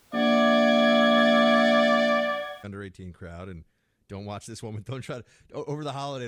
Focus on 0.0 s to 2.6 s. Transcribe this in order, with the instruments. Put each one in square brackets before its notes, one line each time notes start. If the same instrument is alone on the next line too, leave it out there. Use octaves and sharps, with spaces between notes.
[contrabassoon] A#1 [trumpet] D5 [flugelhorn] E5 [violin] F#5 G#6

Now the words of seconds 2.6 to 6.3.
under 18 crowd and don't watch this woman. Don't try to over the holiday.